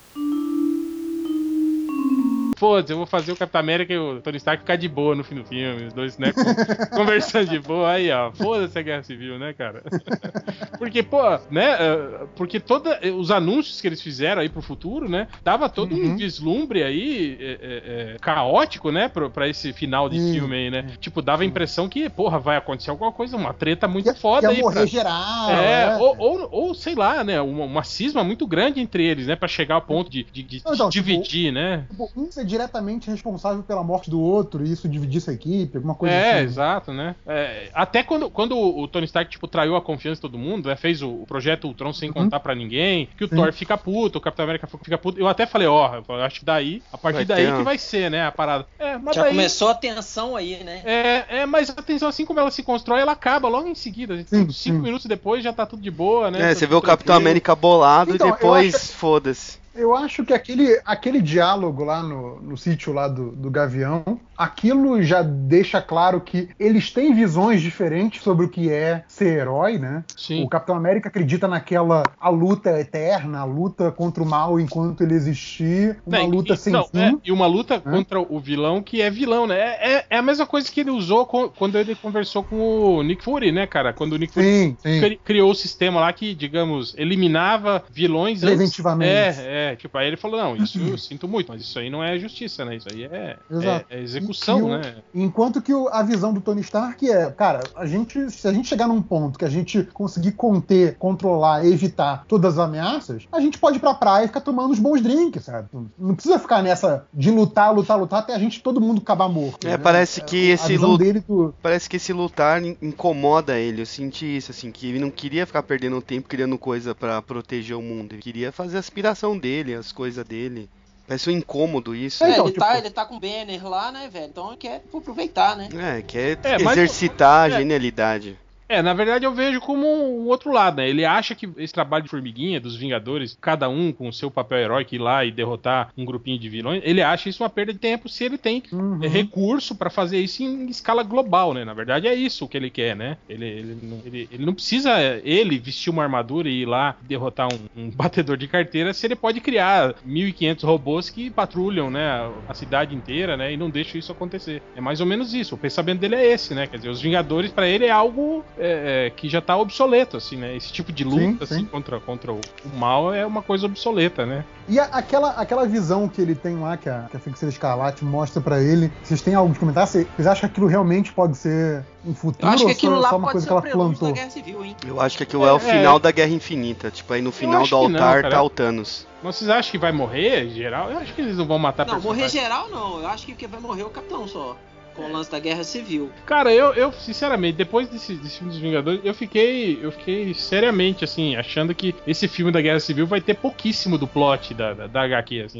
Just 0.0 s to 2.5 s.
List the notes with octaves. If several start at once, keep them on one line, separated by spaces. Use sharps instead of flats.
D4
E4
D#4
C#4
C4
C4
A#3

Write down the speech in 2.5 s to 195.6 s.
Foda-se, eu vou fazer o Capitão América e o Tony Stark ficar de boa no fim do filme. Os dois, né? con- conversando de boa. Aí, ó. Foda-se a Guerra Civil, né, cara? Porque, pô, né? eh, Porque todos os anúncios que eles fizeram aí pro futuro, né? Dava todo um Uhum. vislumbre aí é, é, é, caótico, né? Pro, pra esse final de Sim. filme aí, né? Tipo, dava a impressão que, porra, vai acontecer alguma coisa, uma treta muito Ia, foda ia aí. morrer pra- geral. é, é. Ou, ou, ou, sei lá, né? Uma, uma cisma muito grande entre eles, né? Pra chegar ao ponto de, de- de então, dividir, né? Tipo, um ser diretamente responsável pela morte do outro e isso dividir sua equipe, alguma coisa É, assim. exato, né? É, até quando, quando o Tony Stark, tipo, traiu a, confi- confiança de todo mundo, né? Fez o, o projeto Ultron sem Uhum. contar pra ninguém, que o Sim. Thor fica puto, o Capitão América fica puto. Eu até falei, ó, eu acho que daí, a partir Vai daí ter que vai ser, né, a parada. É, mas Já daí... começou a tensão aí, né? É, é, mas atenção, assim como ela se constrói, ela acaba logo em seguida. Sim, Cinco sim. minutos depois já tá tudo de boa, né? É, Tá você vê o Capitão. América bolado Então, e depois acho- foda-se. Eu acho que aquele, aquele diálogo lá no, no sítio lá do, do Gavião, aquilo já deixa claro que eles têm visões diferentes sobre o que é ser herói, né? Sim. O Capitão América acredita naquela a luta eterna, a luta contra o mal enquanto ele existir, uma luta e- sem não, fim. é, e uma luta contra o vilão que é vilão, né? É, é- é a mesma coisa que ele usou co- quando ele conversou com o Nick Fury, né, cara? Quando o Nick Fury Sim, sim. cri- criou o sistema lá que, digamos, eliminava vilões antes. Preventivamente. É, é. Tipo, aí ele falou: não, isso eu sinto muito, mas isso aí não é justiça, né? Isso aí é, Exato. é- é execução, o- né? Enquanto que o- a visão do Tony Stark é, cara, a gente, se a gente chegar num ponto que a gente conseguir conter, controlar, evitar todas as ameaças, a gente pode ir pra praia e ficar tomando uns bons drinks, sabe? Não precisa ficar nessa de lutar, lutar, lutar até a gente todo mundo acabar morto. É, né? parece que a esse visão lu- dele do Parece que esse lutar in- incomoda ele. Eu senti isso, assim, que ele não queria ficar perdendo tempo criando coisa pra proteger o mundo. Ele queria fazer a aspiração dele, as coisas dele. Parece um incômodo isso. É, É, então, ele, tipo- tá, ele tá com o banner lá, né, velho? Então ele quer aproveitar, né? É, quer É, mas- exercitar é. a genialidade. É, na verdade eu vejo como um outro lado, né? Ele acha que esse trabalho de formiguinha, dos Vingadores, cada um com o seu papel heróico ir lá e derrotar um grupinho de vilões, ele acha isso uma perda de tempo se ele tem Uhum. é, recurso pra fazer isso em escala global, né? Na verdade é isso que ele quer, né? Ele, ele, não, ele, ele não precisa, ele, vestir uma armadura e ir lá derrotar um, um batedor de carteira se ele pode criar 1.500 robôs que patrulham, né, a, cidade inteira, né? E não deixam isso acontecer. É mais ou menos isso. O pensamento dele é esse, né? Quer dizer, os Vingadores pra ele é algo é, é, que já tá obsoleto, assim, né? Esse tipo de luta Sim, assim, sim. contra, contra o, o mal é uma coisa obsoleta, né? E a- aquela, aquela visão que ele tem lá, que a, que a Feiticeira Escarlate mostra pra ele, vocês têm algo de comentar? Vocês acham que aquilo realmente pode ser um futuro Eu acho que ou aquilo só, lá só uma pode coisa ser que o ela plantou? Guerra Civil, hein? Eu acho que aquilo é, o É, final é. da Guerra Infinita. Tipo, aí no final do não, altar cara. tá o Thanos. Mas vocês acham que vai morrer, geral? Eu acho que eles não vão matar Não, morrer geral não. Eu acho que que vai morrer é o Capitão só. Com o lance da Guerra Civil. Cara, eu, eu sinceramente, depois desse, desse filme dos Vingadores, eu fiquei, eu fiquei seriamente, assim, achando que esse filme da Guerra Civil vai ter pouquíssimo do plot da, da, da HQ, assim.